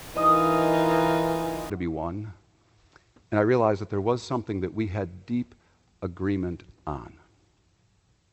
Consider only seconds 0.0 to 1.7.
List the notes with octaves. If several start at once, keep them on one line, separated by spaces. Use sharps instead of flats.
E3 D#4 F4 A#4 D#5